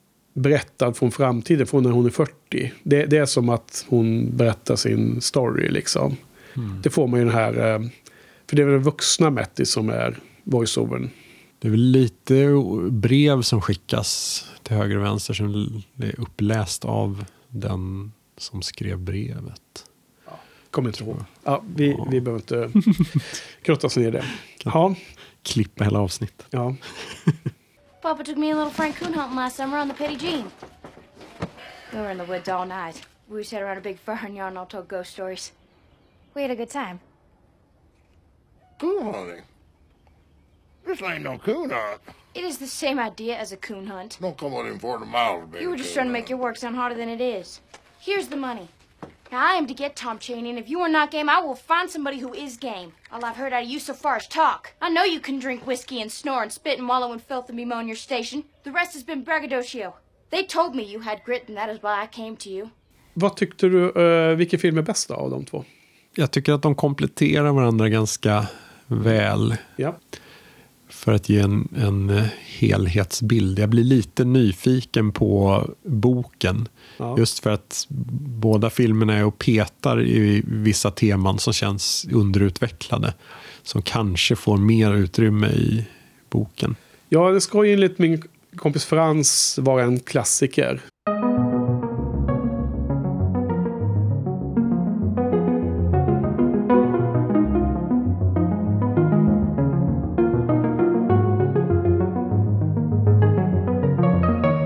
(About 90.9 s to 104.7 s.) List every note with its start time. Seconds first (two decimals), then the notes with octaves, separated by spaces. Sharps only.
91.07 G#3 D#5
91.22 B3
91.37 B2
91.52 B2
91.68 B2
91.83 A#3
91.98 C#2
92.14 C#2
92.28 B2 C#5
92.44 A#3
92.59 C#2
92.74 C#2
92.90 C#3
93.04 F#3
93.19 F#2
93.35 B3
93.50 F3 A#4
93.65 A#3
93.80 G#2
93.96 G#2
94.11 C#3
94.26 F#3
94.41 C#2
94.57 A#3
94.71 F3
94.87 G#3
95.02 F#2
95.17 B3
95.32 F3 G#4
95.48 B3
95.63 F2
95.78 F2
95.93 C#3 F#4
96.08 G#3 F4
96.23 D#2 D#4
96.38 B3 F4
96.54 G#3 G#4
96.70 B3 F#4
96.84 B2
96.94 F4
96.99 B2
97.14 B2 D#4
97.30 G#3 D#4
97.45 C#2
97.55 F4
97.60 C#2
97.75 F3
97.90 B3
98.06 F#2
98.21 F#2
98.36 F3 D#4
98.51 G#3
98.66 G#2
98.82 B3
98.97 D#3 F4
99.12 G#3
99.27 D#2
99.42 D#2
99.58 C#3
99.73 F3
99.88 D#2
100.03 D#2
100.18 A#3 F4
100.34 B2
100.49 B2 D#4
100.64 A#3
100.79 F#3 F4
100.94 A#3
101.09 G#2 F#4
101.25 G#2
101.40 C#3 F#4
101.55 F3 G#4
101.70 F#2 F4
101.85 F#2 F4
102.00 F#3 F#4
102.16 B3
102.31 G#2
102.46 G#2
102.61 D#3
102.77 A#3
102.91 G#2
103.07 G#2
103.22 D#3 G#4
103.38 F#3
103.53 F#2
103.67 B3
103.83 C#3 A#4
103.98 F3 C#5
104.13 F2
104.23 D#5
104.28 A#3
104.44 D#3 C#5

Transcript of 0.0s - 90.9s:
berättad från framtiden, från när hon är 40. Det, det är som att hon berättar sin story liksom. Det får man ju den här, eh, för det är väl den vuxna Matti som är voice-overn. Det är väl lite brev som skickas till höger och vänster som är uppläst av den som skrev brevet. Kommer inte ihåg. Ja, vi, vi behöver inte grotta oss ner i det. Ja, Klippa hela avsnittet. ja. Papa took me and little Frank coon hunting last summer on the Petty Jean. We were in the woods all night. We sat around a big fire and y'all all told ghost stories. We had a good time. Coon hunting? This ain't no coon hunt. It is the same idea as a coon hunt. Don't come within 40 miles of being You were just trying to make hunt. your work sound harder than it is. Here's the money. Now I am to get Tom Cheney, and if you are not game, I will find somebody who is game. All I've heard out of you so far is talk. I know you can drink whiskey and snore and spit and wallow in filth and be moan your station. The rest has been braggadocio. They told me you had grit, and that is why I came to you. Vad tyckte du, uh, vilken film är bäst av de två? Jag tycker att de kompletterar varandra ganska väl. Ja. För att ge en, en eh, helhetsbild. Jag blir lite nyfiken på boken. Ja. Just för att båda filmerna är och petar i vissa teman som känns underutvecklade. Som kanske får mer utrymme i boken. Ja, det ska ju enligt min kompis Frans vara en klassiker.